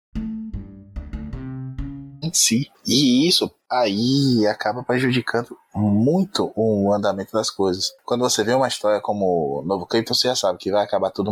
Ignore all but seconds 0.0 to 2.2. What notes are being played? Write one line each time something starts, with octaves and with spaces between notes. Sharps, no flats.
A3
G2
D2
D2
C3
C#3